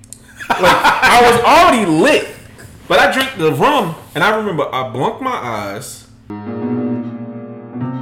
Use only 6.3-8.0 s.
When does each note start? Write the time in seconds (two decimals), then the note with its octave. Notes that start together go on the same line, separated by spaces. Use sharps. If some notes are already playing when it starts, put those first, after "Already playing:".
Already playing: G#2
6.46 A#2
6.62 B2
6.76 A#2
7.73 B2
7.80 C3